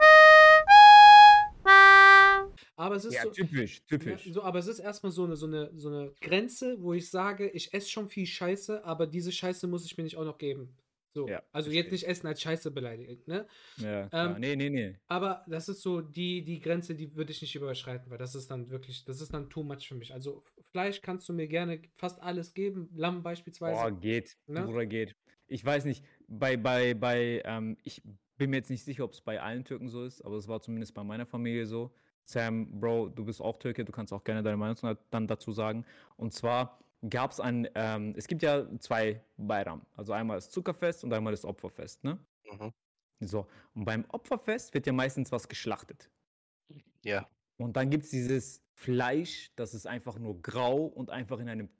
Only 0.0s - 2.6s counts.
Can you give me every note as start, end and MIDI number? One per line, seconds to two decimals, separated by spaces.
0.01 0.57 75
0.69 1.43 80
1.67 2.44 67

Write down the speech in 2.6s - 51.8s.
Aber es ist Ja, so, typisch, typisch. so, aber es ist erstmal so eine, so eine, so eine Grenze, wo ich sage, ich esse schon viel Scheiße, aber diese Scheiße muss ich mir nicht auch noch geben. So. Ja, also verstehe jetzt nicht essen als Scheiße beleidigen, ne? Ja, klar. Ähm, nee, nee, nee. Aber das ist so die, die Grenze, die würde ich nicht überschreiten, weil das ist dann wirklich, das ist dann too much für mich. Also Fleisch kannst du mir gerne fast alles geben, Lamm beispielsweise. Boah, geht. Ne? Bruder, geht. Ich weiß nicht, bei, bei, bei, ähm, ich bin mir jetzt nicht sicher, ob es bei allen Türken so ist, aber es war zumindest bei meiner Familie so. Sam, Bro, du bist auch Türke, du kannst auch gerne deine Meinung dann dazu sagen. Und zwar gab es ein, ähm, es gibt ja zwei Bayram. Also einmal das Zuckerfest und einmal das Opferfest, ne? Mhm. So, und beim Opferfest wird ja meistens was geschlachtet. Ja. Und dann gibt es dieses Fleisch, das ist einfach nur grau und einfach in einem